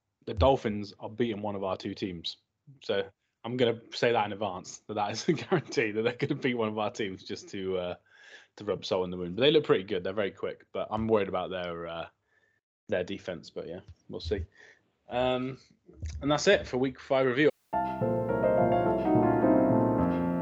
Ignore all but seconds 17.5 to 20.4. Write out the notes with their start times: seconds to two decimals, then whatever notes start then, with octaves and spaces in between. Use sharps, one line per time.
17.73 C2 F5 A5
18.01 A#2 F3 A4 C5
18.29 C2 A#4 C#5
18.43 C5 D#5
18.57 A#2 F3 C#5 F5
18.72 C#5 F5
18.85 C2 F4 A4
19.05 D#4 F#4
19.14 A#2 A3
19.23 C#4 F4
19.42 C2 C4 D#4
19.70 A#2 A3
19.98 F2